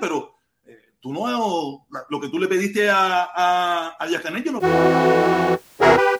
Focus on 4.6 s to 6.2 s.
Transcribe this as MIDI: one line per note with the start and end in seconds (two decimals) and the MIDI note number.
4.61 5.54 41
4.61 5.54 52
4.61 5.54 66
5.81 5.96 40
5.81 5.96 48
5.81 5.96 64
5.81 5.96 66
5.81 5.96 68
5.81 5.96 70
5.97 6.15 67
5.97 6.15 71